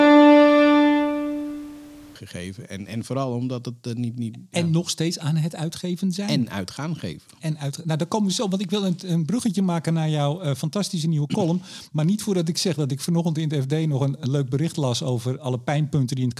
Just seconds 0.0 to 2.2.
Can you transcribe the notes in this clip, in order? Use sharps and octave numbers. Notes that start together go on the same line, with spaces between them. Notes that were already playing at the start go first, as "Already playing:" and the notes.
Already playing: D4